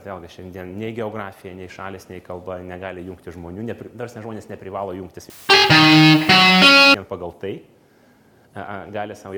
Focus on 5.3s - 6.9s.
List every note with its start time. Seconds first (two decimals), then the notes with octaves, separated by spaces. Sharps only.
5.50 G4 G#5
5.70 D#3
6.29 F#3
6.62 C#4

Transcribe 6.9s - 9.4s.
vien pagal tai, gali savo